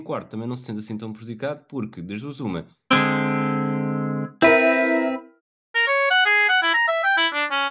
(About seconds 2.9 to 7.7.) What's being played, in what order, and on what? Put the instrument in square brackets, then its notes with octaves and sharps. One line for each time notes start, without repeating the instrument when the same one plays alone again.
[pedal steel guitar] D3 G#3 C4
[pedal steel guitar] C4 B4 [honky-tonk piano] E4 A#4
[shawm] A#4
C#5
F#5
G#4
F#5
E4
A#5
E5
G5
E4
D4
C#4